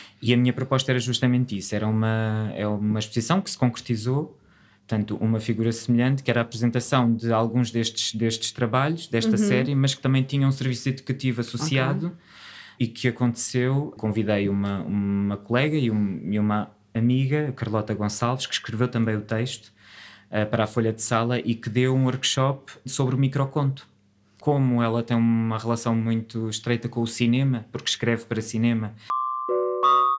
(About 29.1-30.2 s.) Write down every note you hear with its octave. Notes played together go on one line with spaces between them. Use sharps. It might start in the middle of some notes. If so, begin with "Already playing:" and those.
Already playing: C6 D6
F#4 B4 D5
C#6 D#6